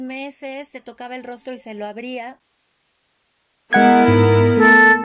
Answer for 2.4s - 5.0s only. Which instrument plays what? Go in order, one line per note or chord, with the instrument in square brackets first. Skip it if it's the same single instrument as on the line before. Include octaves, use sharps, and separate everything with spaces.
[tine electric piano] G#3 F#5 G#6 [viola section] B3 E4 A#4
[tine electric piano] G#2
[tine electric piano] A3 [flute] A4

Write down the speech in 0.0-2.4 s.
meses, se tocaba el rostro y se lo abría,